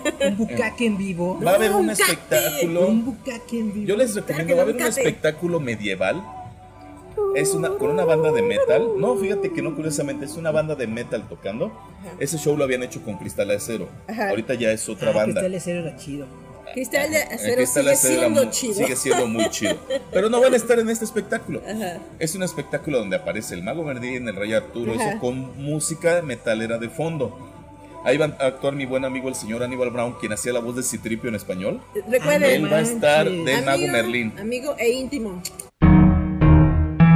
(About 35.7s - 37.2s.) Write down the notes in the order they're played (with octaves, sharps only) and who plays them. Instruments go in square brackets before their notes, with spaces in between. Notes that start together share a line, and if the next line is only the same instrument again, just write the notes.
[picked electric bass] E1 D#2 D#3 F#3
E1 D#2 D#3
E3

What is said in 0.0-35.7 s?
Un bucaque en vivo. Va a haber No, un un cate. espectáculo. Un bucaque en vivo. Yo les recomiendo, va a haber un Cate. espectáculo medieval. Es una, con una banda de metal. No, fíjate que no, curiosamente, es una banda de metal tocando. Ese show lo habían hecho con Cristal Acero. Ajá. Ahorita ya es otra Ah, banda. Cristal Acero era chido. Cristal de acero Cristal sigue Acero siendo muy- chido. Sigue siendo muy chido. Pero no van a estar en este espectáculo. Ajá. Es un espectáculo donde aparece el Mago Merlín, el Rey Arturo, Ajá. eso con música metalera de fondo. Ahí va a actuar mi buen amigo el señor Aníbal Brown, quien hacía la voz de Citripio en español. Recuerden, Él va a estar de Mago amigo, Merlín. amigo e íntimo.